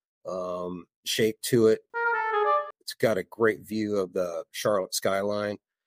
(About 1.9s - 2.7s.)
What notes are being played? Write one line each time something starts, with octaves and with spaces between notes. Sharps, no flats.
A#4
A#4
A4
G#4
D5